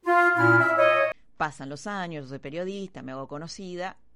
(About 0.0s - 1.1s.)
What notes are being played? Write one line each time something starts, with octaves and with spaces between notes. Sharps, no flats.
F4
A#2 C#4 E4 F6
E5
C#5 D#5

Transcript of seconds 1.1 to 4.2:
pasan los años, yo soy periodista, me hago conocida